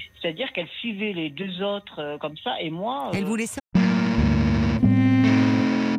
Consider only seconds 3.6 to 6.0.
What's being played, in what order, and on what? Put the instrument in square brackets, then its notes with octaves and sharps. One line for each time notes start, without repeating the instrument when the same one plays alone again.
[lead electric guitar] A2 A#3 [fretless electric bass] F#3
[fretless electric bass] D2 G2
[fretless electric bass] A2 G3 B3 [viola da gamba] C4
[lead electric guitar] A3 D#4